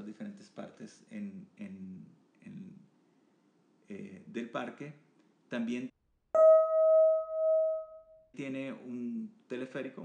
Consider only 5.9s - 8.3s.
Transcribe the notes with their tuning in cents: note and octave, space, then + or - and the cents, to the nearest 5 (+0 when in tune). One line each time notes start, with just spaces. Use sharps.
D#5 +40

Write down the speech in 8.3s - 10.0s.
tiene un teleférico